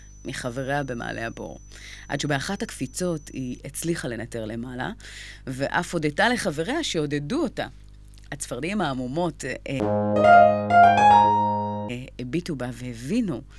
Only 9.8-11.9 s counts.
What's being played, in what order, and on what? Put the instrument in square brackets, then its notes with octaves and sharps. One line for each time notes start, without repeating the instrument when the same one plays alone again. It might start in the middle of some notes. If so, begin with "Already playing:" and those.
Already playing: [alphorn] G#2
[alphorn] G#2 [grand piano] D#5
[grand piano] F5
D#5
F5
G5
G#5
A#5
[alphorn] G#2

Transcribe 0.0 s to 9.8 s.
מחבריה במעלה הבור. עד שבאחת הקפיצות היא הצליחה לנטר למעלה, ואף הודתה לחבריה שעודדו אותה. הצפרדעים העמומות אה,